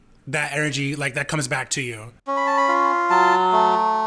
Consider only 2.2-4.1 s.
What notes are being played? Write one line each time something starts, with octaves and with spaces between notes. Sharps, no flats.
C#4
B5
A5
B5
F4
F#3 A5
A3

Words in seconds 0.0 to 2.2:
that energy, like that comes back to you.